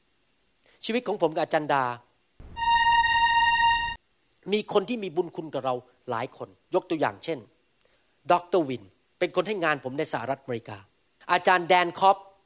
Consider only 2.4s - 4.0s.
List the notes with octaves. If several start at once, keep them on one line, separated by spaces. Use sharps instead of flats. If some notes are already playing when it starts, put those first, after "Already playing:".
A#5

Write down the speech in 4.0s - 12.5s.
มีคนที่มีบุญคุณกับเราหลายคน ยกตัวอย่างเช่นดรวินเป็นคนให้งานผมในสหรัฐอเมริกาอาจารย์แดนคอป